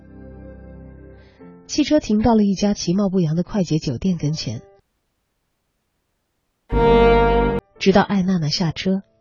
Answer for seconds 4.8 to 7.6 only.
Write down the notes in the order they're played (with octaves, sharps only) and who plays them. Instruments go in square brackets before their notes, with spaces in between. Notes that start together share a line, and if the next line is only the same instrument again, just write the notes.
[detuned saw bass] G1 [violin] A#3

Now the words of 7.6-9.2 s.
直到艾娜娜下车，